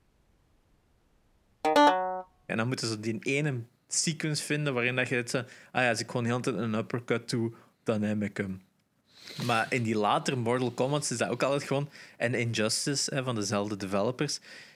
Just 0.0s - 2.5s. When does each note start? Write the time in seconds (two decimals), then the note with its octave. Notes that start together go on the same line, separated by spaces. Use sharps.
1.65 D#3
1.76 D4
1.87 F#3